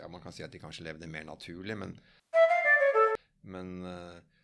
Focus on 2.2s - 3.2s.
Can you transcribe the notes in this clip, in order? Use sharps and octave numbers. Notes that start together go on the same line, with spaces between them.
E5
F5
D5
C#5
A4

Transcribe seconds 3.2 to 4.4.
men eh,